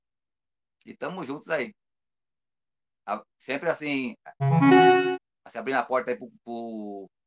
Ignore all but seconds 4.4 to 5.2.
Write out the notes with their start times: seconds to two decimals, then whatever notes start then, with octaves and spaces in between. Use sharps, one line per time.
4.41 C#3
4.51 E3
4.61 C#4
4.71 F#4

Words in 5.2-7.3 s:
assim abrindo a porta aí pro, pro